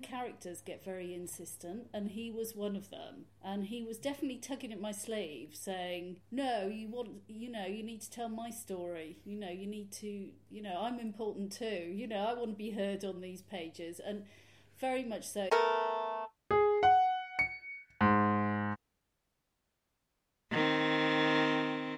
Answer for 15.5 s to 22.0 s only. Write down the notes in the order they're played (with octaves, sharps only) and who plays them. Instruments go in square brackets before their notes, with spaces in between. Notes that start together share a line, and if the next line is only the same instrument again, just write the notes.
[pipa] A3 B3 A#4 G#5
[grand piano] G#4
F#5
C#7
G#2
[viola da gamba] D#3 C4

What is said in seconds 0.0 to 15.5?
characters get very insistent, and he was one of them. And he was definitely tugging at my sleeve, saying, No, you want, you know, you need to tell my story. You know, you need to, you know, I'm important too. You know, I want to be heard on these pages. And very much so.